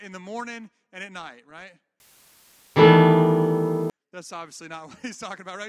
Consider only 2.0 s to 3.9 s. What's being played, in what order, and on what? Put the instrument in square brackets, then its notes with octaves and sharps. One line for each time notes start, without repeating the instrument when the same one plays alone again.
[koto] D#3 E3 G3 A3 B3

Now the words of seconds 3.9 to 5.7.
That's obviously not what he's talking about, right?